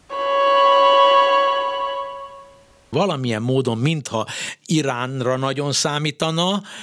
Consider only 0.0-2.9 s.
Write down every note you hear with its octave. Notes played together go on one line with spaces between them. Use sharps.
C#5 B5